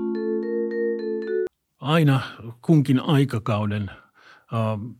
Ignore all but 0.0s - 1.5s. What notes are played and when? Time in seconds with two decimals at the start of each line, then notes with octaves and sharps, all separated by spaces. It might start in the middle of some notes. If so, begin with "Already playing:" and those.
Already playing: A3 C#4 F4
0.15 A4
0.43 A#4
0.71 A#4
0.99 A4
1.22 A4
1.27 F#4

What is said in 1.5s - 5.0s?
aina kunkin aikakauden äh,